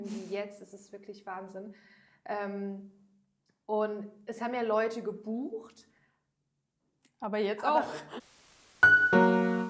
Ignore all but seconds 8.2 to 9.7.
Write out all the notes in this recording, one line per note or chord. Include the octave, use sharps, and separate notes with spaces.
F#6
F#3 A#3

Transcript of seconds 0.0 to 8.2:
wie jetzt. Das ist wirklich Wahnsinn. Ähm, und es haben ja Leute gebucht. Aber jetzt aber, auch.